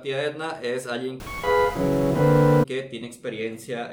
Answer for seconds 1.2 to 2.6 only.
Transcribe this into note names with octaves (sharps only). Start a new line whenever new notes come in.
C#6
G#4 B4 F5 B5
C#3 E3 F#3
D3 A#3 C4 B4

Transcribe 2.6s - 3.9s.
que tiene experiencia